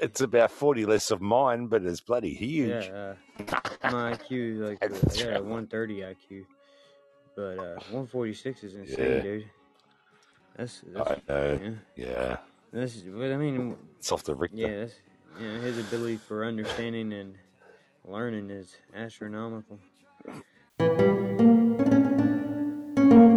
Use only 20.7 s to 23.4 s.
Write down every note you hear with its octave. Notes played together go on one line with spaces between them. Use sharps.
E3
G3
A#3
C#4
D4
C#4
C#4
D4
C#4
A#3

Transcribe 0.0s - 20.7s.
it's about 40 less of mine, but it's bloody huge. Yeah, uh, my IQ is like That's I got a 130 IQ, but uh, 146 is insane, Yeah. dude. That's, that's I know. yeah. Yeah. That's but I mean, It's off the Richter. yeah, that's, you know, his ability for understanding and learning is astronomical.